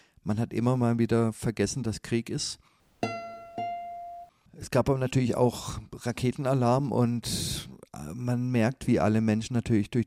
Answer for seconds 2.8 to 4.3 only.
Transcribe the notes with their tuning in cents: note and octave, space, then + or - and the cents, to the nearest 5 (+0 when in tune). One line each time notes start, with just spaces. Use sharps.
F5 -45
F5 -5